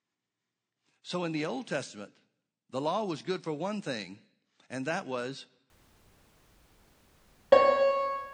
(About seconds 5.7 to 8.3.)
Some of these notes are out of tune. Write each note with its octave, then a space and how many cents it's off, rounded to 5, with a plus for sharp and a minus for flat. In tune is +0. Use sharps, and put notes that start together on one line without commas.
C#5 -10